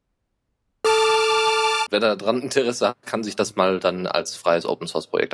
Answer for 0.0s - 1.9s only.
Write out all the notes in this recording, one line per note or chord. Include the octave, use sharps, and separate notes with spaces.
A4 A5 D6 F6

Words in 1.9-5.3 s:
Wer da dran Interesse hat, kann sich das mal dann als freies Open Source Projekt